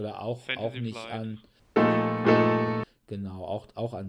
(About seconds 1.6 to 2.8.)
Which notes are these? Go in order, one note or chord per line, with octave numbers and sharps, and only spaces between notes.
A#2 F3 A3 D#4 A4
A#2 F3 A3 D#4 A4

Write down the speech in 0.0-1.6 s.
oder auch, auch nicht Flight. an,